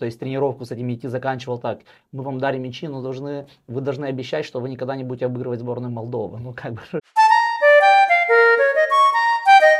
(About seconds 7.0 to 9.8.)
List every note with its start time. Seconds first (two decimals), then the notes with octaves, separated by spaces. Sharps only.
7.17 A5
7.30 A#5
7.61 D5
7.81 G5
8.09 F5
8.29 A#4
8.58 C#5
8.75 D#5
8.90 C#6
9.14 A#5
9.46 G5
9.61 D#5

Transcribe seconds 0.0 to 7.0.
есть, тренировку с этими идти заканчивал так. Мы вам дарим мячи, но должны, вы должны обещать, что вы никогда не будете обыгрывать сборную Молдовы. Ну, как бы,